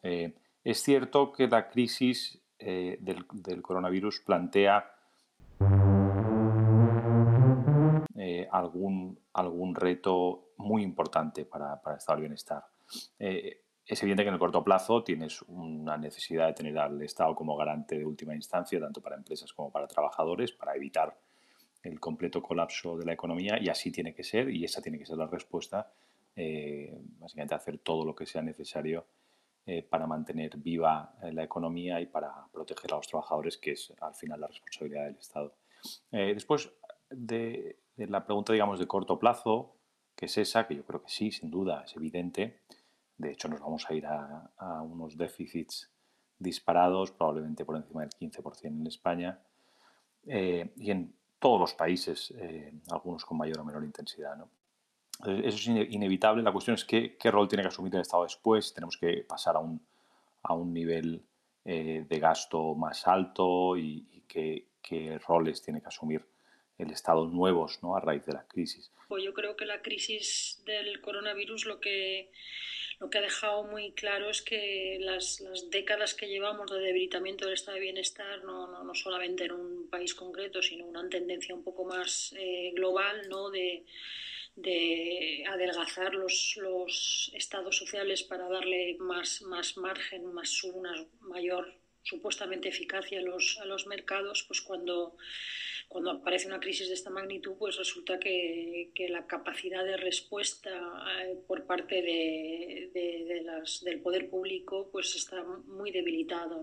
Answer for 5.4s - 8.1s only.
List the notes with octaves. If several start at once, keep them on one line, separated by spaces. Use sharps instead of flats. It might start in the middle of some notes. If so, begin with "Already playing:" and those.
G2
A2
A#2
A#2
C3
D3
D#3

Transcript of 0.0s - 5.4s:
Eh, es cierto que la crisis eh, del, coronavirus plantea